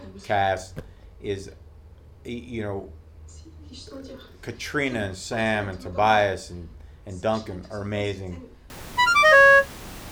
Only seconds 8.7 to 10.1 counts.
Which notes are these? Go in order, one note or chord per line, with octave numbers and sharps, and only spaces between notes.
B5
F6
D6
D#5
C#5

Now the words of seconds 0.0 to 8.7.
cast is, you know, Caitriona and Sam and Tobias and, and Duncan are amazing